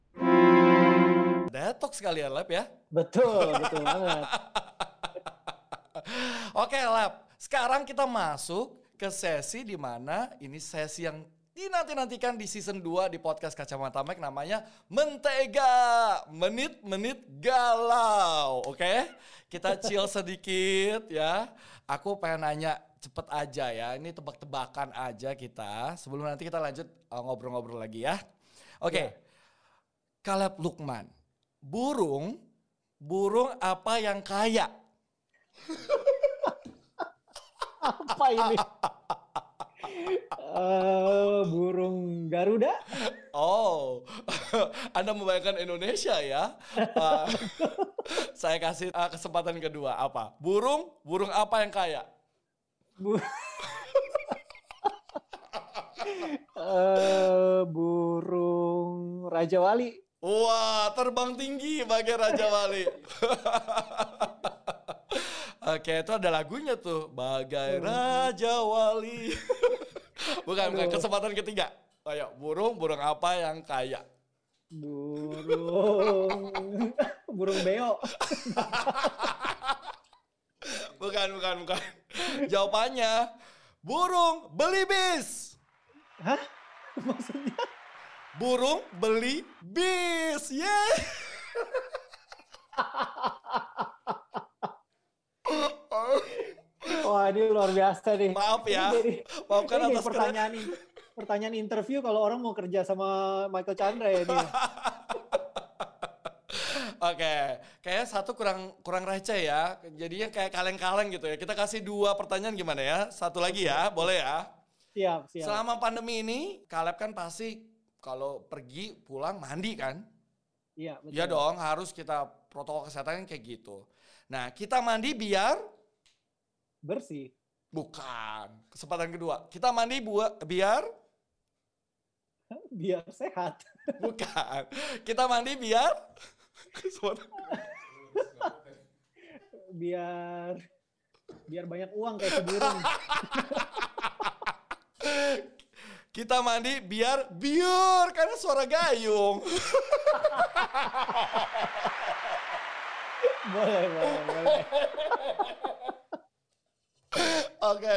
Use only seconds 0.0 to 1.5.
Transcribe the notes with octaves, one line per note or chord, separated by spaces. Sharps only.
F3 F#3 C4 E4 F4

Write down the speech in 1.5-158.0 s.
detox sekali ya, Lep ya. Betul, betul banget. Oke, Lep. Sekarang kita masuk ke sesi di mana ini sesi yang dinanti-nantikan di season 2 di podcast Kacamata Mac namanya Mentega Menit-menit Galau Oke okay? Kita chill sedikit ya Aku pengen nanya cepet aja ya Ini tebak-tebakan aja kita Sebelum nanti kita lanjut uh, ngobrol-ngobrol lagi ya Oke okay. ya. Caleb Lukman Burung Burung apa yang kaya? apa ini? uh, burung Garuda. Oh, Anda membayangkan Indonesia ya? Uh, saya kasih uh, kesempatan kedua apa? Burung, burung apa yang kaya? Bu uh, Raja Wali. Wah, terbang tinggi bagai Raja Wali. Oke, itu ada lagunya tuh. Bagai Raja Wali. bukan, bukan. Kesempatan ketiga. Ayo, burung, burung apa yang kaya? Burung. burung beo. bukan, bukan, bukan. Jawabannya, burung beli bis. Hah? Maksudnya? Burung beli bis. Yeah. Wah ini luar biasa nih. Maaf ya. Ini Maafkan ini atas pertanyaan ini, pertanyaan interview kalau orang mau kerja sama Michael Chandra ya ini. Oke, okay. kayaknya satu kurang kurang receh ya. Jadinya kayak kaleng-kaleng gitu ya. Kita kasih dua pertanyaan gimana ya? Satu lagi ya, boleh ya? Siap, siap. Selama pandemi ini, Kaleb kan pasti kalau pergi pulang mandi kan? Iya, betul. Iya dong, harus kita protokol kesehatan kayak gitu. Nah, kita mandi biar bersih. Bukan. Kesempatan kedua. Kita mandi buat biar biar sehat. Bukan. Kita mandi biar biar biar banyak uang kayak seburung. Kita mandi biar biar karena suara gayung. boleh, boleh, boleh. Oke